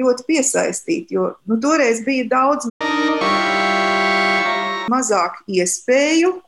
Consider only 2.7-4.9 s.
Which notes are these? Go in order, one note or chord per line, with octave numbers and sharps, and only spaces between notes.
D4 D#4 A#4
G3 E4 F4 C#5 C#6
A#5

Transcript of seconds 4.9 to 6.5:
mazāk iespēju